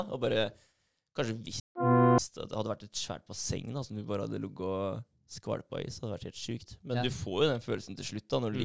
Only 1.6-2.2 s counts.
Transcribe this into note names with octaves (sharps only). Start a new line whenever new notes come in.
B2 B3 F4